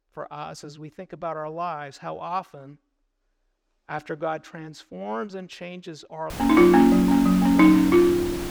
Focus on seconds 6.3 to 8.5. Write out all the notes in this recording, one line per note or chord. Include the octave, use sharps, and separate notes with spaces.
A#3 C#4
D#4
F#3 F4
A#3 C#4
F#3
A#3 C#4
F#3
A#3 C#4
F#3 D#4
C#4
F4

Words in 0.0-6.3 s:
for us as we think about our lives, how often, after God transforms and changes our